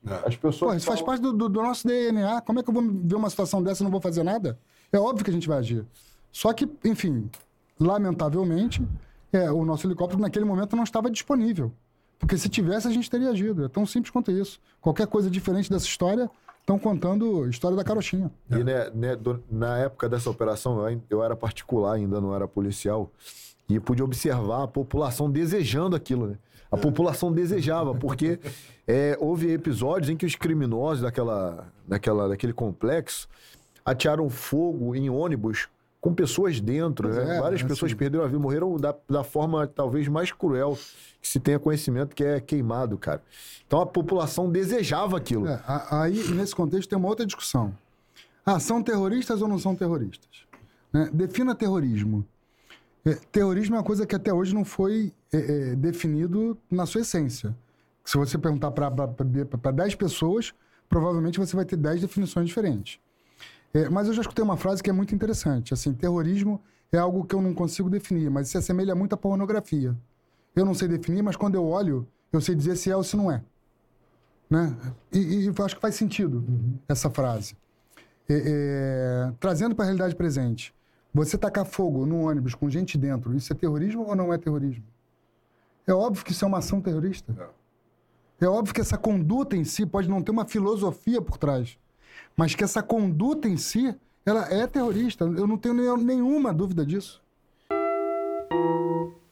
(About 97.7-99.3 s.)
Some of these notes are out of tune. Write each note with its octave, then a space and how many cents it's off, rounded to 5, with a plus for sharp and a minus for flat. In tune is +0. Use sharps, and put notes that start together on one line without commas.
E4 +0 G4 +15 E5 +35
E3 +0 F4 +0 A#5 +20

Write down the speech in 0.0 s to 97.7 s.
As pessoas. Pô, isso faz falam- parte do, do- do nosso DNA. Como é que eu vou ver uma situação dessa e não vou fazer nada? É óbvio que a gente vai agir. Só que, enfim, lamentavelmente, é, o nosso helicóptero naquele momento não estava disponível. Porque se tivesse, a gente teria agido. É tão simples quanto isso. Qualquer coisa diferente dessa história, estão contando a história da carochinha. E né, né, do- na época dessa operação, eu, eu era particular, ainda não era policial, e pude observar a população desejando aquilo, né? A população desejava, porque é, houve episódios em que os criminosos daquela, daquela, daquele complexo atearam fogo em ônibus com pessoas dentro, né? é, Várias assim. pessoas perderam a vida, morreram da, da forma talvez mais cruel que se tenha conhecimento, que é queimado, cara. Então a população desejava aquilo. É, aí, nesse contexto, tem uma outra discussão. Ah, são terroristas ou não são terroristas? Né? Defina terrorismo. É, terrorismo é uma coisa que até hoje não foi é, é, definido na sua essência. Se você perguntar para 10 pessoas, provavelmente você vai ter 10 definições diferentes. É, mas eu já escutei uma frase que é muito interessante. Assim, terrorismo é algo que eu não consigo definir, mas se assemelha muito à pornografia. Eu não sei definir, mas quando eu olho, eu sei dizer se é ou se não é. Né? E, e eu acho que faz sentido essa frase. É, é, trazendo para a realidade presente, você tacar fogo no ônibus com gente dentro, isso é terrorismo ou não é terrorismo? É óbvio que isso é uma ação terrorista. É óbvio que essa conduta em si pode não ter uma filosofia por trás, mas que essa conduta em si, ela é terrorista. Eu não tenho nenhum- nenhuma dúvida disso.